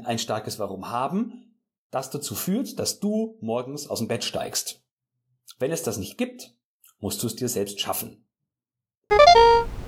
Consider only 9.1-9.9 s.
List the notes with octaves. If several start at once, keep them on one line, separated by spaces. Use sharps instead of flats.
G#4
D5
F5
A#4